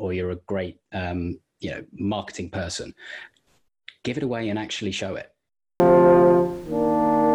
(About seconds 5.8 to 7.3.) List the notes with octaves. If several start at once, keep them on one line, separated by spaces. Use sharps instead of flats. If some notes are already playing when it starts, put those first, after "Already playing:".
Already playing: D2 C3 F3
D#3 A#3 D4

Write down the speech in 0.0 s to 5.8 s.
or you're a great um, you know marketing person. Give it away and actually show it.